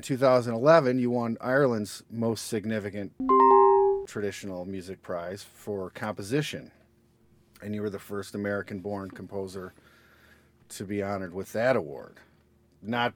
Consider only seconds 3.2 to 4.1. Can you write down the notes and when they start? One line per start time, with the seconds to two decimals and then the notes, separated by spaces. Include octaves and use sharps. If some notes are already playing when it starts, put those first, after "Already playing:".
Already playing: C4
3.29 G4 C6
3.40 A#5
3.51 G4 G#5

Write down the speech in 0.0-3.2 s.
2011, you won Ireland's most significant